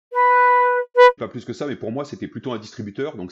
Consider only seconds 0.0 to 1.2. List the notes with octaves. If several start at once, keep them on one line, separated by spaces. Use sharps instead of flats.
B4
B4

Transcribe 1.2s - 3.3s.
pas plus que ça, mais pour moi c'était plutôt un distributeur, donc